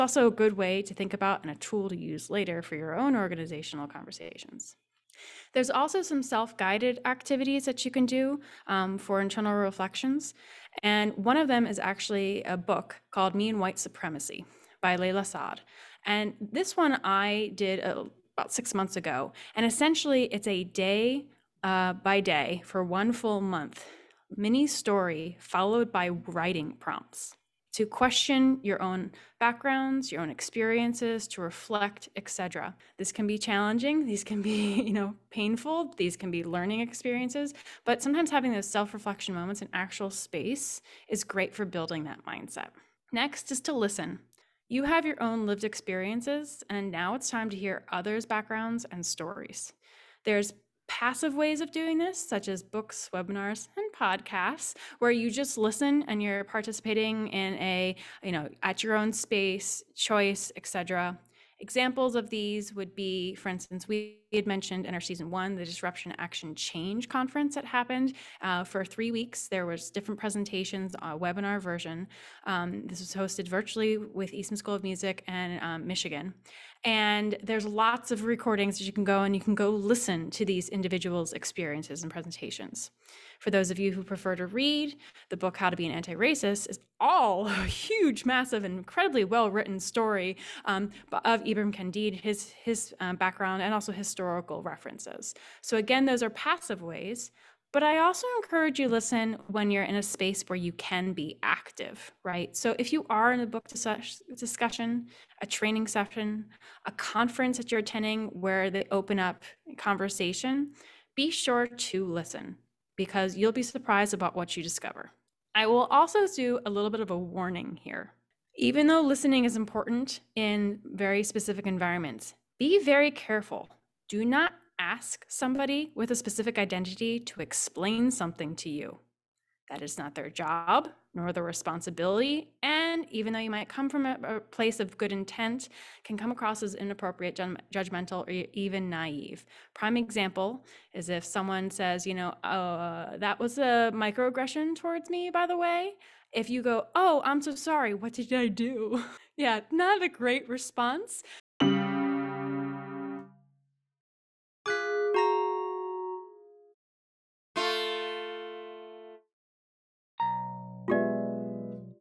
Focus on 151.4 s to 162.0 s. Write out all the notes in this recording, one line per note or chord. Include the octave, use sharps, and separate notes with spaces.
C#3 G3 F#7
F4 G#4 D6 F#6 B6
F#4 A#5 A#6
A3 F4
B1 A#5
G#3 B3 F4 G4 D5 E5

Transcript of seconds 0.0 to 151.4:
also a good way to think about and a tool to use later for your own organizational conversations. There's also some self guided activities that you can do um, for internal reflections. And one of them is actually a book called Me and White Supremacy by Layla Saad. And this one I did uh, about six months ago. And essentially, it's a day uh, by day for one full month, mini story followed by writing prompts to question your own backgrounds, your own experiences, to reflect, etc. This can be challenging, these can be, you know, painful, these can be learning experiences, but sometimes having those self-reflection moments in actual space is great for building that mindset. Next is to listen. You have your own lived experiences, and now it's time to hear others' backgrounds and stories. There's passive ways of doing this, such as books, webinars, and podcasts, where you just listen and you're participating in a, you know, at your own space, choice, etc. Examples of these would be, for instance, we had mentioned in our season one, the Disruption Action Change conference that happened uh, for three weeks. There was different presentations, a webinar version. Um, this was hosted virtually with Eastman School of Music and um, Michigan. And there's lots of recordings that you can go and you can go listen to these individuals' experiences and presentations. For those of you who prefer to read, the book How to Be an Anti-Racist is all a huge, massive, and incredibly well-written story um, of Ibram Kendi, his, his um, background, and also historical references. So again, those are passive ways, but I also encourage you listen when you're in a space where you can be active, right? So if you are in a book discussion, a training session, a conference that you're attending where they open up conversation, be sure to listen because you'll be surprised about what you discover. I will also do a little bit of a warning here. Even though listening is important in very specific environments, be very careful. Do not ask somebody with a specific identity to explain something to you. That is not their job nor their responsibility. And even though you might come from a, place of good intent, can come across as inappropriate, judgmental, or even naive. Prime example is if someone says, you know, uh, that was a microaggression towards me, by the way if you go, Oh, I'm so sorry, what did I do? yeah, not a great response.